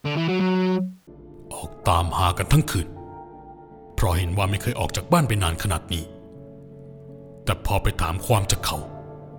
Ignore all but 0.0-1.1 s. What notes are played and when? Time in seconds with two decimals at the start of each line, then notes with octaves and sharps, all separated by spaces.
0.05 D3
0.17 E3
0.29 F#3
0.41 F#3